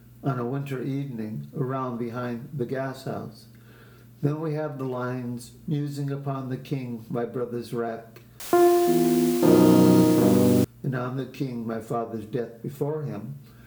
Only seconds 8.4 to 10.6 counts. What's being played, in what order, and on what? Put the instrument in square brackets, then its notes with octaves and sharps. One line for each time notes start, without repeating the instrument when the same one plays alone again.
[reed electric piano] F4
[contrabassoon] E2
[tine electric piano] F#2 B2 F3 [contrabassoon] D#3
[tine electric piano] G2 B2